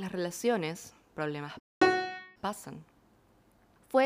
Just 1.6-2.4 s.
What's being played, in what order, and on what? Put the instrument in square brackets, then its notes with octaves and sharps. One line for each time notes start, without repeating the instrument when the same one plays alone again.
[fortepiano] F#4